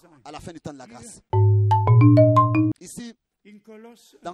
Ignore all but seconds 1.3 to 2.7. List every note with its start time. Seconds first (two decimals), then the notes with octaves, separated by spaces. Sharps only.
1.33 G#2
1.71 A5
1.87 A#2
2.01 D4
2.17 D#5
2.37 C6
2.55 D#4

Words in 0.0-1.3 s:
à la fin du temps de la grâce.